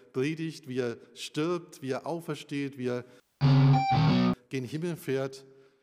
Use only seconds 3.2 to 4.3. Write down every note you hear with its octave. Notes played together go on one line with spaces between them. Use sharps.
C#3 C4
G5
A#2 D#3
F#3 B3